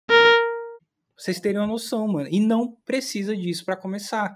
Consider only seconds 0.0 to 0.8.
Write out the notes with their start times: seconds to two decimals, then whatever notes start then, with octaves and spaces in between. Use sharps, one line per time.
0.10 A#4